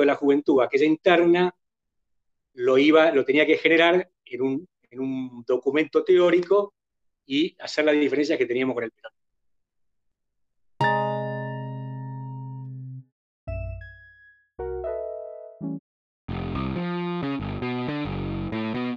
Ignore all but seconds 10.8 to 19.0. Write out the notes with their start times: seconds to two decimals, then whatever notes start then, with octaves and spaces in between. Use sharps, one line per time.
10.81 C3 G#3 D5 A#5 A6
13.47 A#1 F#2 E5 E7
13.81 G#6
14.58 C2 F#4 A#4 F#5
14.84 A4 B4 D#5 E5
15.61 E3 G3 A3 C#4
16.29 F1
16.55 C2
16.76 F3
17.23 C#3
17.40 G1
17.62 B2
17.88 D3
18.05 F#1
18.52 A2
18.74 B2